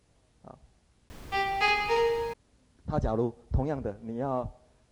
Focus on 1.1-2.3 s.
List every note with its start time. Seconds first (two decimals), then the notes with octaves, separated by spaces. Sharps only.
1.32 G4
1.61 G#4
1.89 A#4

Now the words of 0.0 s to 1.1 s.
啊，